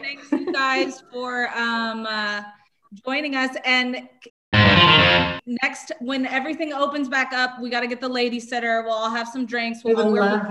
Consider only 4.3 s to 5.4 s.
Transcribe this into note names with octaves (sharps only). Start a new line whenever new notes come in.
G#2
G2
F3
D#3
F2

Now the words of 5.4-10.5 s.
next, when everything opens back up, we got to get the lady sitter. We'll all have some drinks. We We'll would love